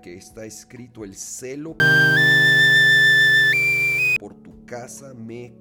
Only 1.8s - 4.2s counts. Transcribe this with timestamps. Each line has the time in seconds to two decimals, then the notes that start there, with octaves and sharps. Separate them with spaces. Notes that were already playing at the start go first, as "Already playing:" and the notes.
Already playing: C3 D#3 G6
2.17 A6
3.53 D7
3.99 D#7